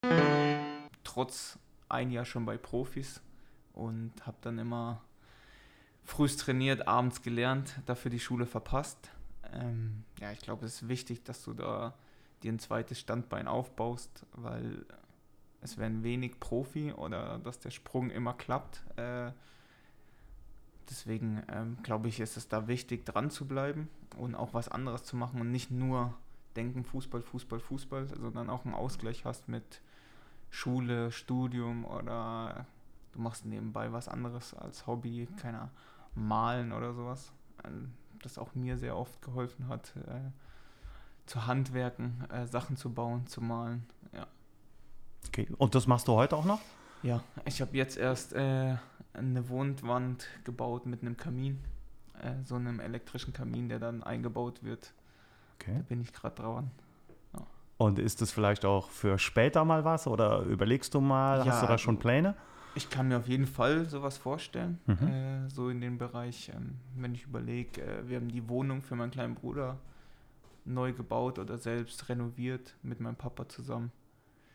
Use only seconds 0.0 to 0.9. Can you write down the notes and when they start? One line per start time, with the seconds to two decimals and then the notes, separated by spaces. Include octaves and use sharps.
0.03 B3
0.11 E3
0.18 D3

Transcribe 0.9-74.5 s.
trotz ein Jahr schon bei Profis und habe dann immer frühst trainiert, abends gelernt, dafür die Schule verpasst. Ähm, ja, ich glaube, es ist wichtig, dass du da dir ein zweites Standbein aufbaust, weil es werden wenig Profi oder dass der Sprung immer klappt. Äh, Deswegen ähm, glaube ich, ist es da wichtig, dran zu bleiben und auch was anderes zu machen und nicht nur denken, Fußball, Fußball, Fußball, sondern auch einen Ausgleich hast mit Schule, Studium oder du machst nebenbei was anderes als Hobby, keiner Malen oder sowas. Ähm, das auch mir sehr oft geholfen hat, äh, zu handwerken, äh, Sachen zu bauen, zu malen. Ja. Okay, und das machst du heute auch noch? Ja, ich habe jetzt erst äh, eine Wohnwand gebaut mit einem Kamin, äh, so einem elektrischen Kamin, der dann eingebaut wird. Okay. Da bin ich gerade dran. Ja. Und ist das vielleicht auch für später mal was oder überlegst du mal, ja, hast du da schon Pläne? Ich kann mir auf jeden Fall sowas vorstellen, mhm. äh, so in dem Bereich, ähm, wenn ich überlege, äh, wir haben die Wohnung für meinen kleinen Bruder neu gebaut oder selbst renoviert mit meinem Papa zusammen